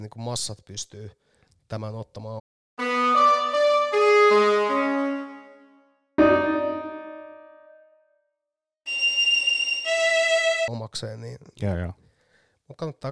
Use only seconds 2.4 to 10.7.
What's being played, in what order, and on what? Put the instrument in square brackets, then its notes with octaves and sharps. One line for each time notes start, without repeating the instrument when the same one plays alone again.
[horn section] B3
D5
D5
G#4
G#3
C#4
[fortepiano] D#4 D5
[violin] F7
E5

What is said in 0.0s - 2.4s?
niin kuin massat pystyy tämän ottamaan